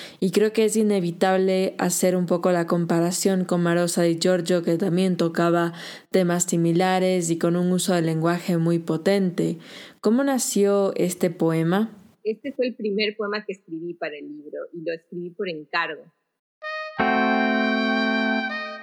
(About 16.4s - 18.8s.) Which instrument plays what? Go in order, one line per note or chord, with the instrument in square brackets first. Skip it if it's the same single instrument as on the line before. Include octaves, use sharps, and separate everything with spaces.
[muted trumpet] D#5
[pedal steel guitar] A3 C4 F#4 [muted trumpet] G5
[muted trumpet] D#5